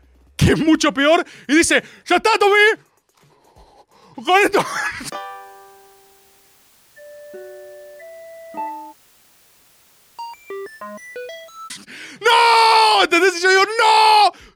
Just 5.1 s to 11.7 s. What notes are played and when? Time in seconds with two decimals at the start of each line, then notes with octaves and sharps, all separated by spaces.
5.12 G4 B4 D5
6.97 D5
7.34 F#4
8.00 E5
8.54 D#4 A5
10.19 A#5
10.34 D7
10.50 G4
10.66 A6
10.81 G#3
10.97 B6
11.16 B4
11.29 E5
11.48 E6